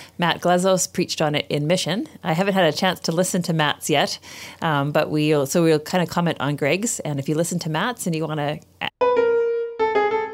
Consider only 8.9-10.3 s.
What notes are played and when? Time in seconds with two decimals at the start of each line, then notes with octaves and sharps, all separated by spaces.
9.01 B4
9.17 A#4
9.79 A4
9.95 G#4
10.11 A4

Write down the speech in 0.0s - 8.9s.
Matt Glezos preached on it in Mission. I haven't had a chance to listen to Matt's yet, um, but we'll so we'll kind of comment on Greg's. And if you listen to Matt's and you want to